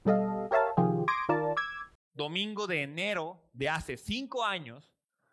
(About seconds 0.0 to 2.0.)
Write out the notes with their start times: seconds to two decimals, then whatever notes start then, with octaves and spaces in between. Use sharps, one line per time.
0.05 B2 G3 A4 D#5 F5
0.51 G4 A#4 C#5 E5 F5 A5
0.77 C3 D#3 F3 F4 G4 G#4
1.08 C6 D6 D#6 G#6 A#6 D7
1.29 D#3 F4 A#4 D5 A5
1.57 D6 E6 G#6